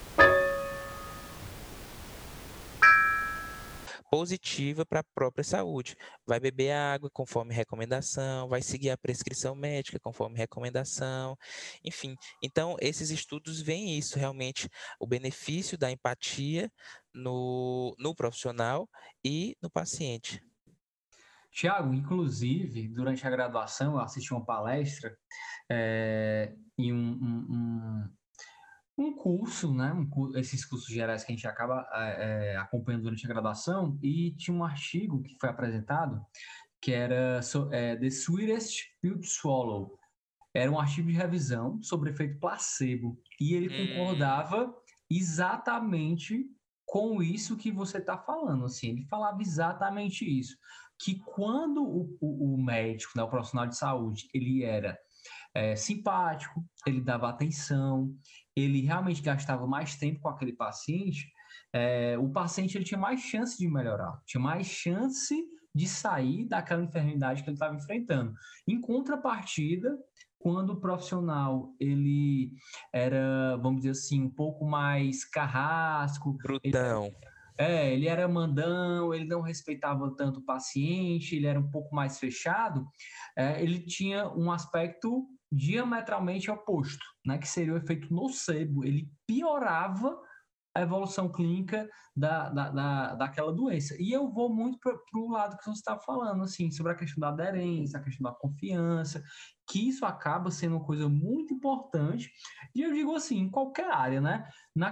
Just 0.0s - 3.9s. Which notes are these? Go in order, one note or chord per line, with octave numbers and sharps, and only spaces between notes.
C#5 D#6 G#6 A6
E6 G6 G#6 A#6 D7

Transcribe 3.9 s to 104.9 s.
positiva para a própria saúde. Vai beber água conforme recomendação, vai seguir a prescrição médica conforme recomendação, enfim. Então, esses estudos veem isso, realmente, o benefício da empatia no, no profissional e no paciente. Tiago, inclusive, durante a graduação, eu assisti uma palestra é, em um, um, um um curso, né? Um, esses cursos gerais que a gente acaba é, acompanhando durante a graduação, e tinha um artigo que foi apresentado que era so, é, The Sweetest Pill to Swallow. Era um artigo de revisão sobre efeito placebo. E ele hum. concordava exatamente com isso que você está falando. Assim, ele falava exatamente isso. Que quando o, o, o médico, né, o profissional de saúde, ele era é, simpático, ele dava atenção, ele realmente gastava mais tempo com aquele paciente, é, o paciente ele tinha mais chance de melhorar, tinha mais chance de sair daquela enfermidade que ele estava enfrentando. Em contrapartida, quando o profissional ele era, vamos dizer assim, um pouco mais carrasco, brutão. Ele, é, ele era mandão, ele não respeitava tanto o paciente, ele era um pouco mais fechado, é, ele tinha um aspecto diametralmente oposto, né, que seria o efeito nocebo. Ele piorava a evolução clínica da, da, da, daquela doença. E eu vou muito para o lado que você está falando, assim, sobre a questão da aderência, a questão da confiança, que isso acaba sendo uma coisa muito importante. E eu digo assim, em qualquer área, né? Na